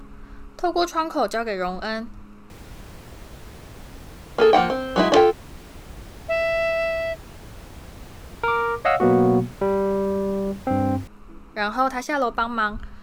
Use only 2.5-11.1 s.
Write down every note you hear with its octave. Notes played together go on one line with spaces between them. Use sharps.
A#3 G#4 A4
F3 A#3 F#5 G5
C4
F#3 G#3 E4
D4 F4 A4 G5
E5
A#4 D6
C#5 D#5 F5 F#5 E6
B2 F#3 A#3 B3 F#4
G3
G2 C4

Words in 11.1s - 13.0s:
然后他下楼帮忙，